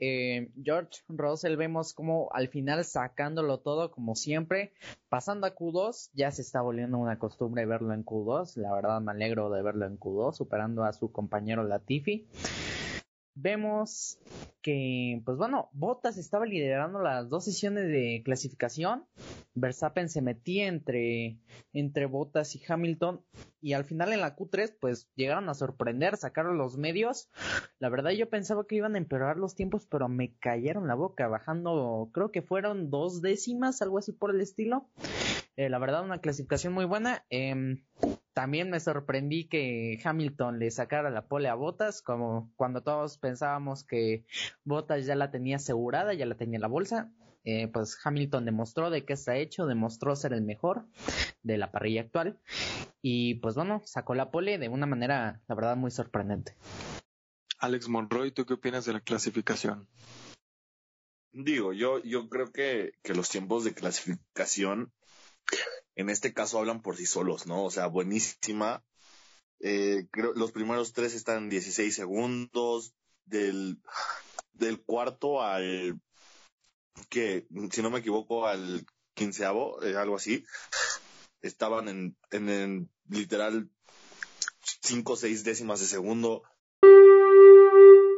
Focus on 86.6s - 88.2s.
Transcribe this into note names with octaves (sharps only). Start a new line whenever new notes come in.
G4